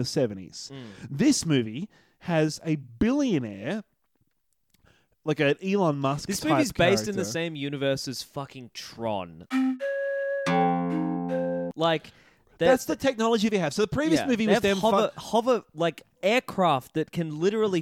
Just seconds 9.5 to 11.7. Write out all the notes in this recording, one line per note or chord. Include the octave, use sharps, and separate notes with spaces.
C4
C#5
F2
D#4
C5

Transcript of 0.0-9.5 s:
seventies. Mm. This movie has a billionaire, like an Elon Musk. This movie's based in the same universe as fucking Tron.